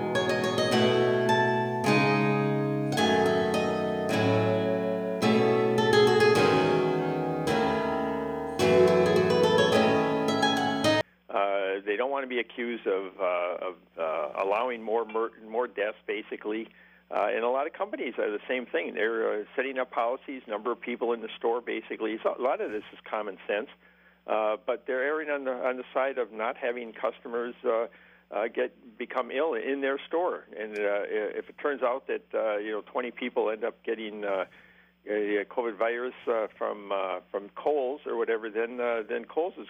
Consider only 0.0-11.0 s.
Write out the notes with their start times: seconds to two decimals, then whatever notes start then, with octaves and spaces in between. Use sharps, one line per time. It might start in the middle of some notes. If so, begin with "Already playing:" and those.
Already playing: E2 B2 G#3 D#4
0.15 C#5
0.29 D#5
0.44 C#5
0.58 D#5
0.71 B2 A3 E4 F#5
1.29 A5
1.84 C#3 G#3 D#4
2.92 F#5
2.97 F#2 D#3 A3 G#5
3.26 E5
3.54 D#5
4.09 A2 F#3 C#4 E4
5.22 B2 A3 C#4 E4 E5
5.78 A4
5.93 G#4
6.07 F#4
6.20 G#4
6.35 E2 D#3 G#3 C#4 F#4
7.47 D#2 D#3 A3 C#4 E4
8.59 F#2 E3 A3 F#4
8.87 E4
9.06 G#4
9.16 F#4
9.30 B4
9.43 A4
9.58 C#5
9.72 D#3 A3 C#4 E4 D#5
10.28 E5
10.42 G#5
10.57 F#5
10.84 D#4 D#5